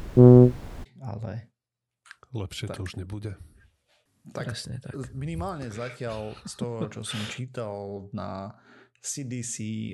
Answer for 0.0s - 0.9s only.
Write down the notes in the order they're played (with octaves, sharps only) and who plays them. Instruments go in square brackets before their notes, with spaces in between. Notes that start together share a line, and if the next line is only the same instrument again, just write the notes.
[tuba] B2